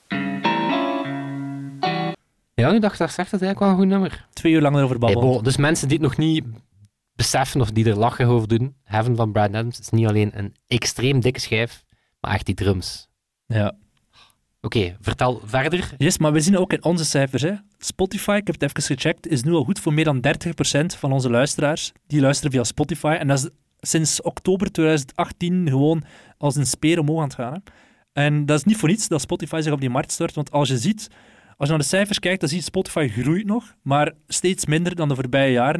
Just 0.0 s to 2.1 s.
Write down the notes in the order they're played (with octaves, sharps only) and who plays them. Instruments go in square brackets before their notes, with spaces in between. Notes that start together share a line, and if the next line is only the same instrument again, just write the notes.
[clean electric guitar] G2 C#3
E2 G3 A3 C4 E4 A#5
C#4 D4 E4 F4 C#5
C#3
E3 G3 F#4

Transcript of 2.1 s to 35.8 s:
Ja, nu dacht ik, dat zegt het eigenlijk wel een goed nummer. Twee uur lang erover babbelen. dus mensen die het nog niet beseffen of die er lachen over doen, Heaven van Brian Adams is niet alleen een extreem dikke schijf, maar echt die drums. ja. Oké, vertel verder. Yes, maar we zien ook in onze cijfers. Hè. Spotify, ik heb het even gecheckt, is nu al goed voor meer dan 30% van onze luisteraars. Die luisteren via Spotify. En dat is sinds oktober 2018 gewoon als een speer omhoog aan het gaan. Hè. En dat is niet voor niets dat Spotify zich op die markt stort. Want als je ziet, als je naar de cijfers kijkt, dan zie je Spotify groeit nog, maar steeds minder dan de voorbije jaren.